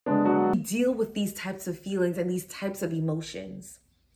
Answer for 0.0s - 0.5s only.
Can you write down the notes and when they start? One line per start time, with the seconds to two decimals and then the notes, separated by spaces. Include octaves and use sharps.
0.06 D3 G#3 B3 D4
0.25 F#3 F#4